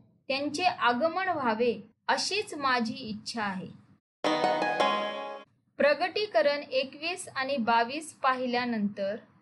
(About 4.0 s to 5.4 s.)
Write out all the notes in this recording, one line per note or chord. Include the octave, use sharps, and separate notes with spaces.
D#3 B3 D#4
F#5
G#5
G#3 C#4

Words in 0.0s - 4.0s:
त्यांचे आगमन व्हावे अशीच माझी इच्छा आहे.